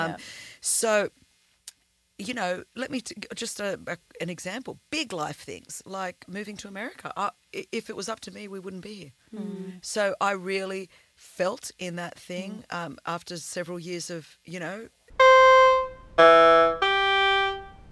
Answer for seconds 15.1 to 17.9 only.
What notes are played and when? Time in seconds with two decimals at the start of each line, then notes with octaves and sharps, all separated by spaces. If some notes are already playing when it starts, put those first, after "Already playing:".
15.20 C5
16.18 E3
16.82 G4